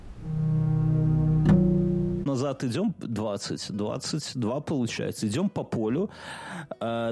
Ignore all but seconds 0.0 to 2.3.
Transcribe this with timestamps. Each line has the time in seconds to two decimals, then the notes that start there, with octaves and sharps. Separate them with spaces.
0.18 B1 D#3
1.45 F#3 F4